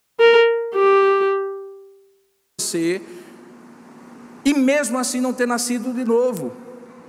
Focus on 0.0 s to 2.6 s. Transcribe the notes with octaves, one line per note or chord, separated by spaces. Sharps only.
A#4
G4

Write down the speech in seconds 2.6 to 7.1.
ser, e mesmo assim não ter nascido de novo.